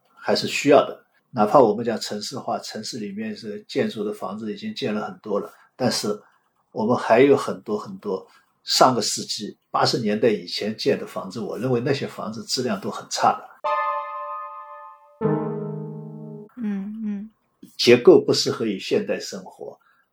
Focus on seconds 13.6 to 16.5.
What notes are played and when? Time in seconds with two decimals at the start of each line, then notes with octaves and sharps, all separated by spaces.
13.64 D5 A5 C6 D#6
15.21 D#3 G#3 A3